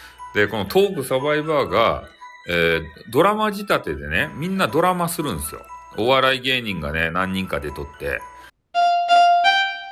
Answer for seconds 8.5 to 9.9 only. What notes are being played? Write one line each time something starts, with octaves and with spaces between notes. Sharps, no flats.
F5
F5
G5